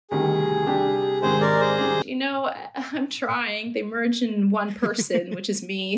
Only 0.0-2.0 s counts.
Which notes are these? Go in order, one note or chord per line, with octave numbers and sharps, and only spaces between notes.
D2 C3 D#3 G3 G#4
C3 G3 D4 G4
G#2 D#3 G#3 C4 G4 G#4 C5
A#4 D5
G#4 C5
C3 D#3 G3 C4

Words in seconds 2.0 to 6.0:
You know, I'm trying. They merge in one person, which is me.